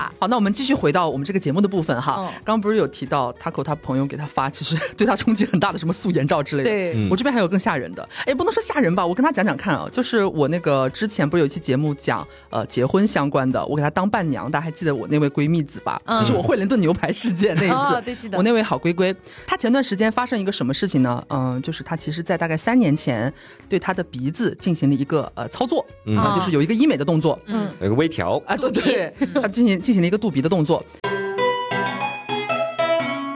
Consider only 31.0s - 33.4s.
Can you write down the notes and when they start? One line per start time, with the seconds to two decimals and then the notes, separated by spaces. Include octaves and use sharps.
31.04 G3
31.38 B4
31.71 G3
31.86 C#4
32.00 G#5
32.29 G#4
32.49 E5
32.79 E4
33.00 C#4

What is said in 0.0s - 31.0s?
好，那我们继续回到我们这个节目的部分哈。嗯刚刚不是有提到 Taco 他朋友给他发，其实对他冲击很大的什么素颜照之类的。对嗯我这边还有更吓人的，哎，不能说吓人吧，我跟他讲讲看啊，就是我那个之前不是有一期节目讲呃结婚相关的，我给他当伴娘，大家还记得我那位闺蜜子吧？嗯就是我惠灵顿牛排事件那一次。哦对记得我那位好龟龟，她前段时间发生一个什么事情呢？嗯、就是她其实，在大概三年前，对她的鼻子进行了一个呃操作，嗯啊、就是有一个医美的动作。嗯有个微调，啊，对对，他进行进行了一个杜鼻的动作，